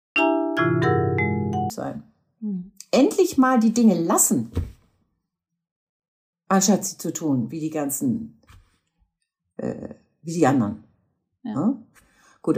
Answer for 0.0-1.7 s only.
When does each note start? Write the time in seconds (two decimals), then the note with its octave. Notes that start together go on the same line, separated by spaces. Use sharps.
0.16 D4 E4 G4 E5 G#5 A#5
0.57 A2 C3 E3 E4 F4 G#6
0.82 G2 G4 G#4 A#4 F#5 E6
1.18 G#3
1.53 F#5